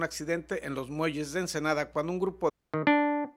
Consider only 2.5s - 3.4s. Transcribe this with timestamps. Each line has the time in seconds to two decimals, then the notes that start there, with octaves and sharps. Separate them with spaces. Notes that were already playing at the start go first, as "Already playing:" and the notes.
2.74 D#3
2.87 D4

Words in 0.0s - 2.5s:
accidente en los muelles de Ensenada cuando un grupo